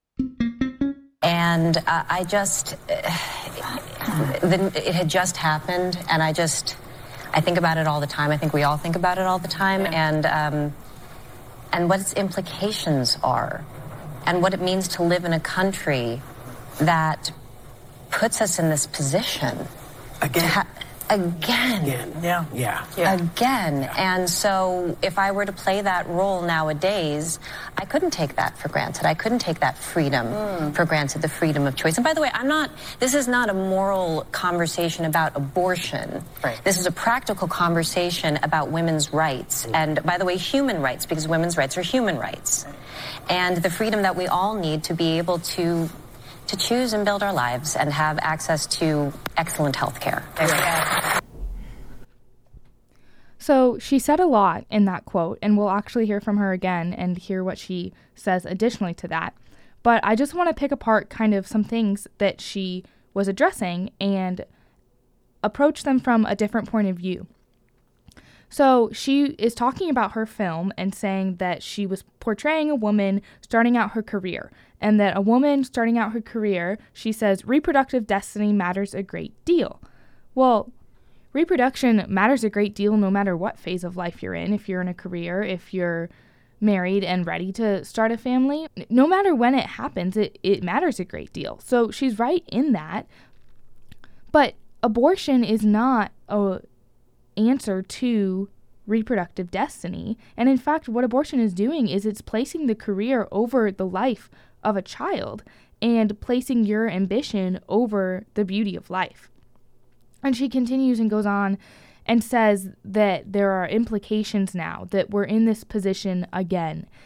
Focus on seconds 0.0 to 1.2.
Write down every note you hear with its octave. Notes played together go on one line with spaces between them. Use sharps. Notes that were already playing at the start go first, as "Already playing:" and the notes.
C4
A#3
C4
C#4